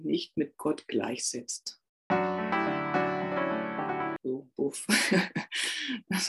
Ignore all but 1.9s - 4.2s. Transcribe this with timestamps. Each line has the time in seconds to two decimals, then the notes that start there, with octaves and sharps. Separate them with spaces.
2.10 F#2 D4 F#4
2.38 A3
2.52 E4 G4
2.67 D3
2.94 F#2 D4 F#4
3.22 F#2
3.32 D4
3.36 C#4 E4
3.50 A3
3.78 D3 G4
3.89 F#4
4.00 E4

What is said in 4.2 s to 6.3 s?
So, buff. Das